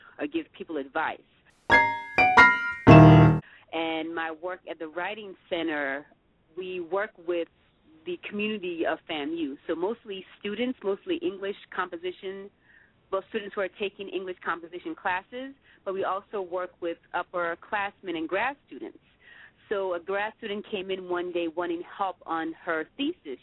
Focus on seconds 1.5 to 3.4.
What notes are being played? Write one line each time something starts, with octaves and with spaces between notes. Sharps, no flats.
A#5 G#6 C7
F#5 D7
B5 F6 A#6 C7
D#1 D#3 E4 F5 E7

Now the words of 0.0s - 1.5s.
or give people advice.